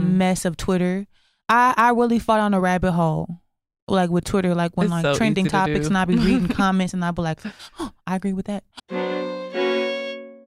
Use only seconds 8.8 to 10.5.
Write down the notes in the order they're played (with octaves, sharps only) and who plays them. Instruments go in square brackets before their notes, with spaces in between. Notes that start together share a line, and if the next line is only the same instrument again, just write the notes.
[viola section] F#3 B3 D4 [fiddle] C5
[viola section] A#3 C#4 F#4 B4 [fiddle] C#5